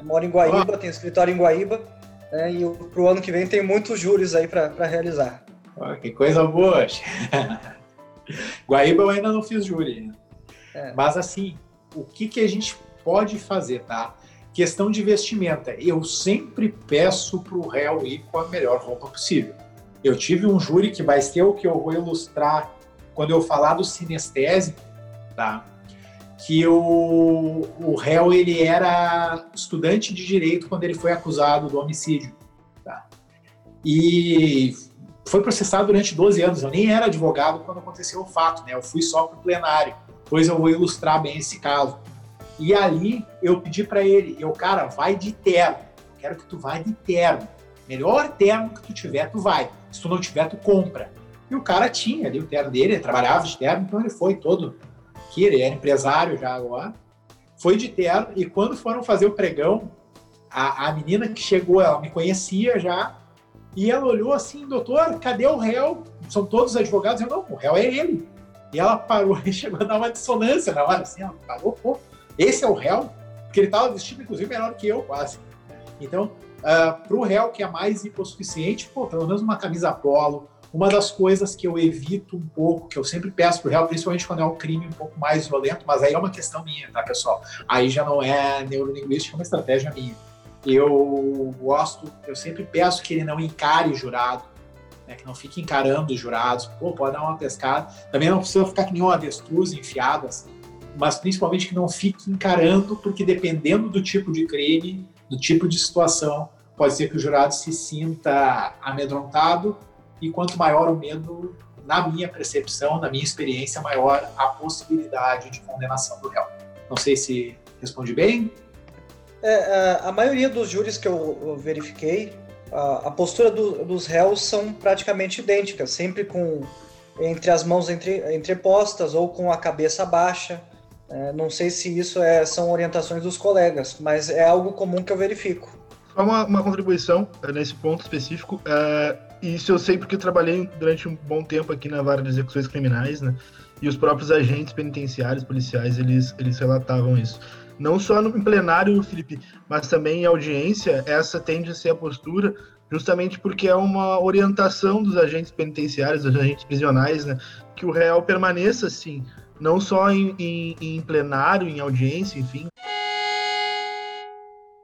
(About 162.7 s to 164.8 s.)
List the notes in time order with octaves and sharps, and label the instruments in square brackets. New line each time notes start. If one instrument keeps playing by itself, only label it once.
[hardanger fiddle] G#4 F#5